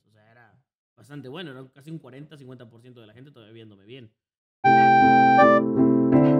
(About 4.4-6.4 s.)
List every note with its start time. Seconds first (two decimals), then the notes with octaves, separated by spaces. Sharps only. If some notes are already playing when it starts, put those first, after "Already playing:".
4.64 C3 A3 C4 E4 G5
5.01 C3 A3 C4 E4
5.38 C3 A3 C4 E4 D5
5.75 C3 A3 C4 E4
6.12 D3 C4 E4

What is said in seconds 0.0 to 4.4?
O sea, era bastante bueno. Era casi un 40-50% de la gente todavía viéndome bien.